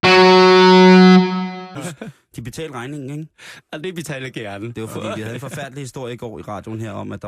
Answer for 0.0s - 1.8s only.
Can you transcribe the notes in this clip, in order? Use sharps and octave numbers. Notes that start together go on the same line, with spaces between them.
F#3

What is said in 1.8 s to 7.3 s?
husk, de betaler regningen, ikke? og det betaler gerne. Det var fordi, vi havde en forfærdelig historie i går i radioen her om, at der